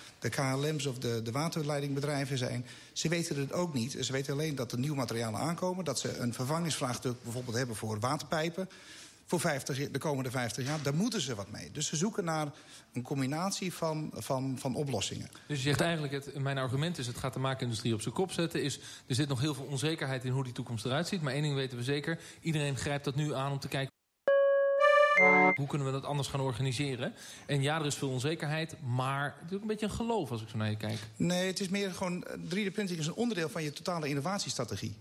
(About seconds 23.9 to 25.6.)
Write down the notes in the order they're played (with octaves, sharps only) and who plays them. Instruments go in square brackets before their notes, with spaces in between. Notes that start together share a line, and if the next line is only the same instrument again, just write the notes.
[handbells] C#5
[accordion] D5
[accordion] D3 F#3 [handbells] C7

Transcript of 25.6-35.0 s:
hoe kunnen we dat anders gaan organiseren. En ja, er is veel onzekerheid. Maar het is ook een beetje een geloof als ik zo naar je kijk. Nee, het is meer gewoon... 3D-printing is een onderdeel van je totale innovatiestrategie.